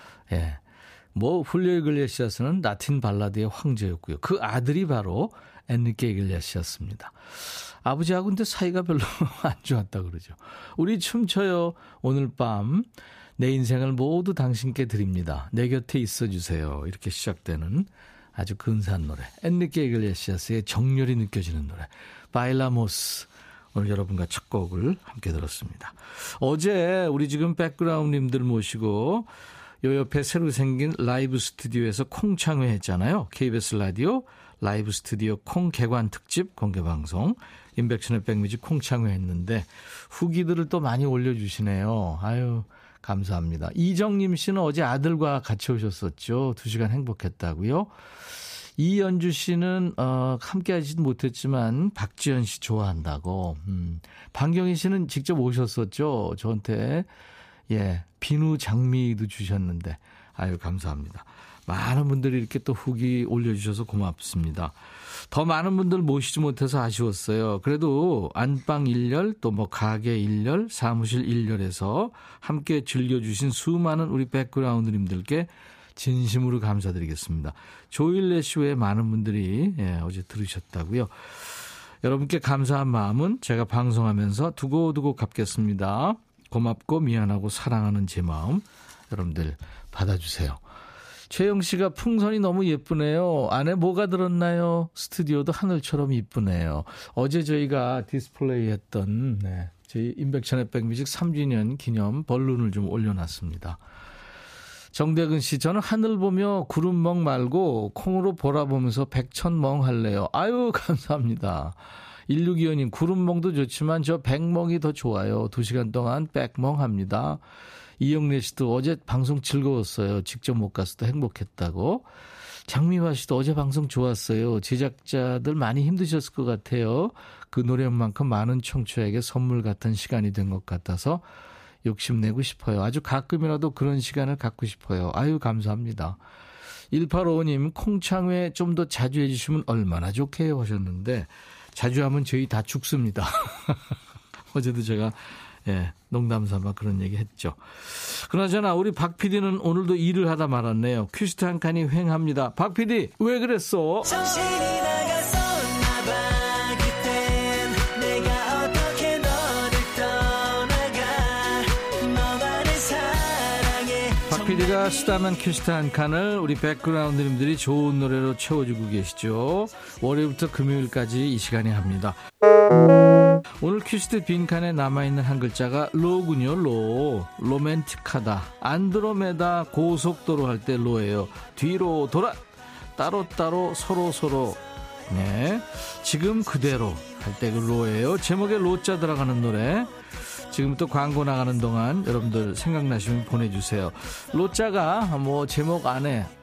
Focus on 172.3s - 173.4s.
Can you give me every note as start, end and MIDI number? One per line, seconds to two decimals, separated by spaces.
172.42 172.66 56
172.42 172.61 69
172.70 172.83 47
172.70 173.35 52
172.88 173.33 61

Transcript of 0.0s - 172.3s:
예. 뭐, 훌리오 이글레시아스는 라틴 발라드의 황제였고요. 그 아들이 바로 엔리케 이글레시아스입니다. 아버지하고 근데 사이가 별로 안 좋았다 그러죠. 우리 춤춰요. 오늘 밤. 내 인생을 모두 당신께 드립니다. 내 곁에 있어 주세요. 이렇게 시작되는 아주 근사한 노래. 엔리케 이글레시아스의 정열이 느껴지는 노래. Bailamos. 오늘 여러분과 첫 곡을 함께 들었습니다. 어제 우리 지금 백그라운드님들 모시고 요 옆에 새로 생긴 라이브 스튜디오에서 콩창회 했잖아요. KBS 라디오 라이브 스튜디오 콩 개관 특집 공개 방송 임백천의 백뮤직 콩창회 했는데 후기들을 또 많이 올려주시네요. 아유 감사합니다. 이정님 씨는 어제 아들과 같이 오셨었죠. 두 시간 행복했다고요. 이연주 씨는 어 함께 하지는 못했지만 박지현 씨 좋아한다고. 음. 방경희 씨는 직접 오셨었죠. 저한테 예 비누 장미도 주셨는데 아유 감사합니다. 많은 분들이 이렇게 또 후기 올려주셔서 고맙습니다. 더 많은 분들 모시지 못해서 아쉬웠어요. 그래도 안방 1열, 또뭐 가게 1열, 사무실 1열에서 함께 즐겨주신 수많은 우리 백그라운드님들께 진심으로 감사드리겠습니다. 조일레 쇼에 많은 분들이 예, 어제 들으셨다고요. 여러분께 감사한 마음은 제가 방송하면서 두고두고 갚겠습니다. 고맙고 미안하고 사랑하는 제 마음 여러분들 받아주세요. 최영 씨가 풍선이 너무 예쁘네요. 안에 뭐가 들었나요? 스튜디오도 하늘처럼 이쁘네요. 어제 저희가 디스플레이 했던, 네. 저희 임백천의 백뮤직 3주년 기념 balloon을 좀 올려놨습니다. 정대근 씨, 저는 하늘 보며 구름멍 말고 콩으로 보라 보면서 백천멍 할래요. 아유, 감사합니다. 1625님, 구름멍도 좋지만 저 백멍이 더 좋아요. 2시간 동안 백멍 합니다. 이영래 씨도 어제 방송 즐거웠어요. 직접 못 가서도 행복했다고. 장미화 씨도 어제 방송 좋았어요. 제작자들 많이 힘드셨을 것 같아요. 그 노래만큼 많은 청취자에게 선물 같은 시간이 된 것 같아서 욕심내고 싶어요. 아주 가끔이라도 그런 시간을 갖고 싶어요. 아유, 감사합니다. 1855님, 콩창회 좀 더 자주 해주시면 얼마나 좋게요 하셨는데, 자주 하면 저희 다 죽습니다. 어제도 제가 예, 농담 삼아 그런 얘기 했죠. 그나저나 우리 박 PD는 오늘도 일을 하다 말았네요. 퀴스트 한 칸이 횡합니다. 박 PD, 왜 그랬어? 정신이 PD가 쓰다만 퀴스트 한 칸을 우리 백그라운드님들이 좋은 노래로 채워주고 계시죠. 월요일부터 금요일까지 이 시간에 합니다.